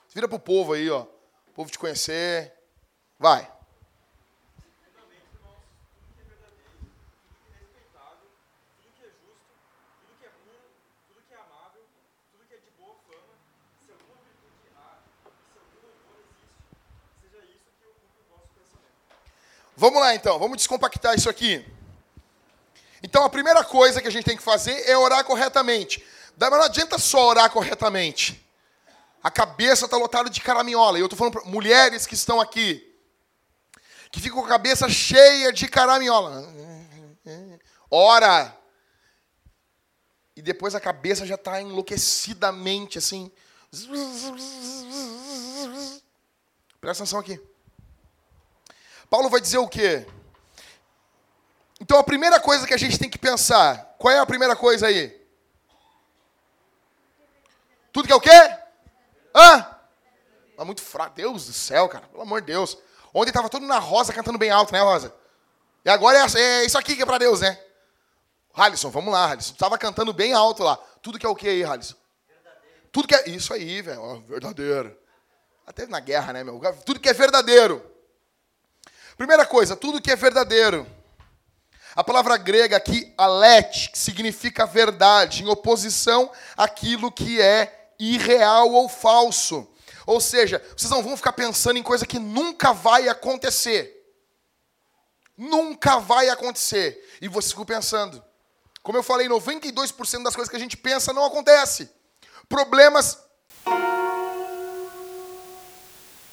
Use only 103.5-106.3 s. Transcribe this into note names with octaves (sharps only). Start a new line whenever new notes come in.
F4 F#4 A#4